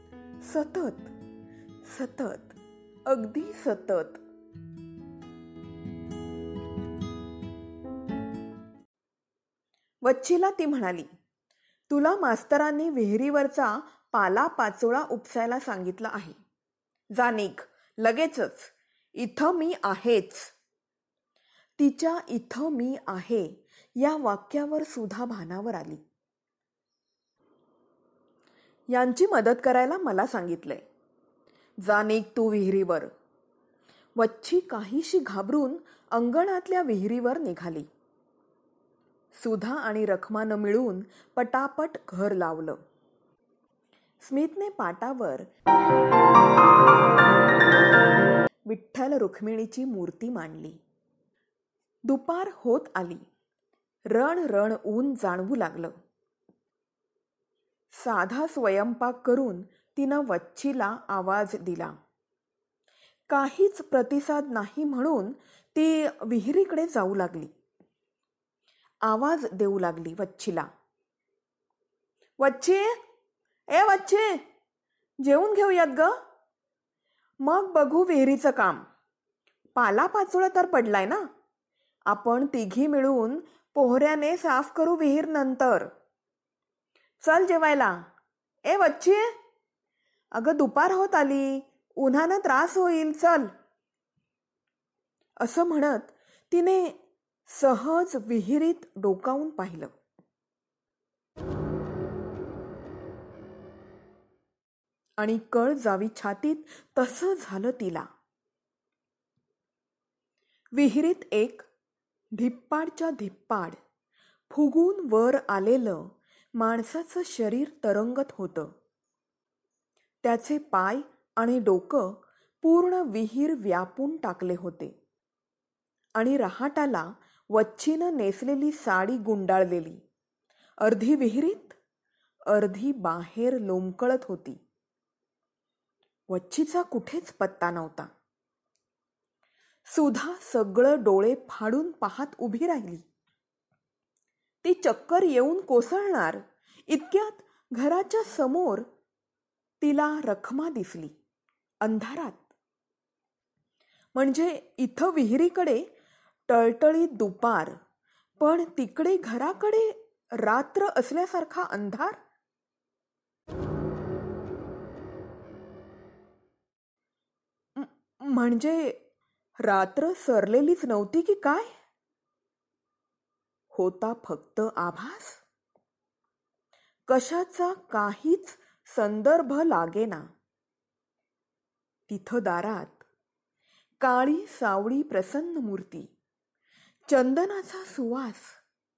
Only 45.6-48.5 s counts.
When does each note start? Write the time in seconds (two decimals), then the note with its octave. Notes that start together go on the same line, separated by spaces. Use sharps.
45.66 C2 G5 A#5
45.89 C3
46.11 A#3 A5 C6
46.35 G3 A#5 D6
46.57 C2 C6 D#6
46.79 C3
46.87 D6 F6
47.03 A#3
47.18 F6 A6
47.26 G3
47.48 C2 A#6
47.60 A6
47.70 C3 G6 A#6
47.92 A#3 F6 A6
48.16 G3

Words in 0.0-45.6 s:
सतत सतत अगदी सतत. वच्चीला ती म्हणाली तुला मास्तरांनी विहिरीवरचा पाला पाचोळा उपसायला सांगितलं आहे. जा निघ. लगेचच. इथं मी आहेच. तिच्या इथं मी आहे या वाक्यावर सुद्धा भानावर आली. यांची मदत करायला मला सांगितलंय. जा निघ तू विहिरीवर. वच्छी काहीशी घाबरून अंगणातल्या विहिरीवर निघाली. सुधा आणि रखमानं मिळून पटापट घर लावलं. स्मितने पाटावर